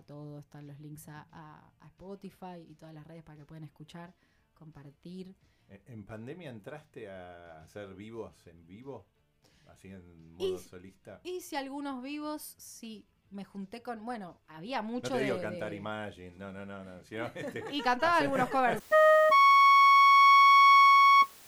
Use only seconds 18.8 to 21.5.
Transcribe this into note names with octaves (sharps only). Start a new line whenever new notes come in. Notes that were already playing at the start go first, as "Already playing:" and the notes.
D#5
C#6